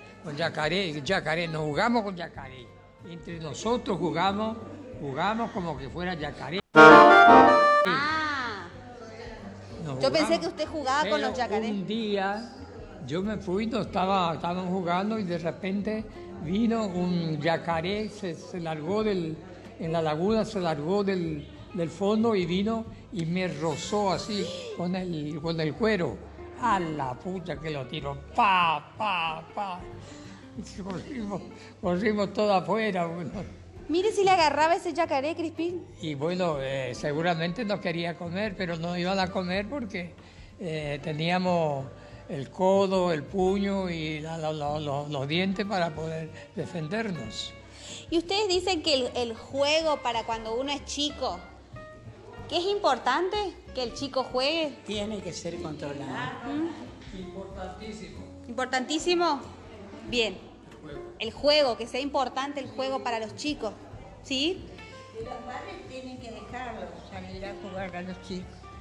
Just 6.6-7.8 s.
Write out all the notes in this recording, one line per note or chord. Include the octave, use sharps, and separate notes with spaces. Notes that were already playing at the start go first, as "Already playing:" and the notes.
D#3 A3 D#4 A#4
A3 D4 F4 D5
G4 F5
F2 A2 A3 A#3 C4 D#4
D5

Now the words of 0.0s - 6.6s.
Con yacaré, yacaré, no jugamos con yacaré. Entre nosotros jugamos, jugamos como que fuera yacaré.